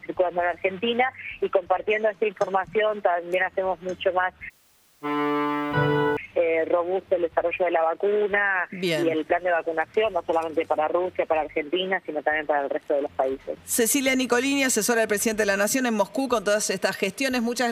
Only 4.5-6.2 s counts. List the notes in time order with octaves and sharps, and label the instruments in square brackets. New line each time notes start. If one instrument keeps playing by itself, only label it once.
[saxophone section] D3
[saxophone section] E2 A2 B4 [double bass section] D3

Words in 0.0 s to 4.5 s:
circulando en Argentina, y compartiendo esta información también hacemos mucho más